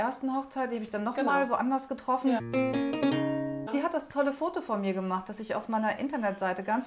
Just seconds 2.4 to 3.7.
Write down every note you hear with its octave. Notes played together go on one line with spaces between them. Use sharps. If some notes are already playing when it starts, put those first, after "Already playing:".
Already playing: A#2
C4
A#3 C#4
D#4
C#4
C#3 D#4